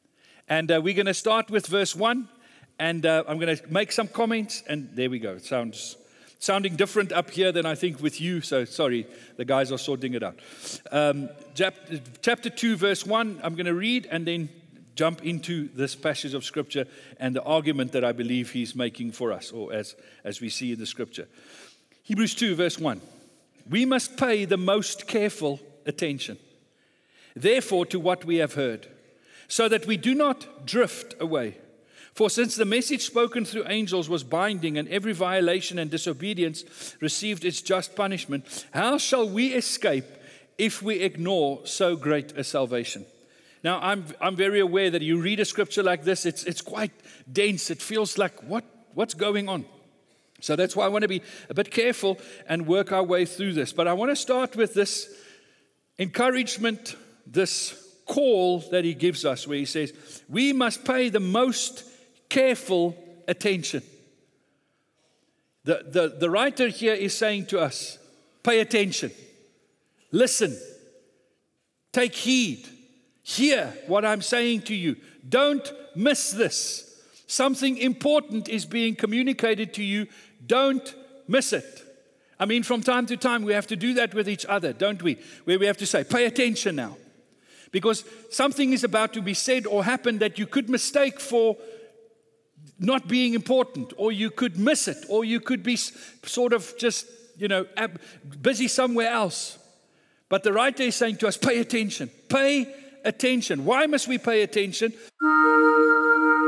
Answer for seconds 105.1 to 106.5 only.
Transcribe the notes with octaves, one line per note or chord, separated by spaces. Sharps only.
D#4 F6
A#4
D#4
D#4
A#4
D#4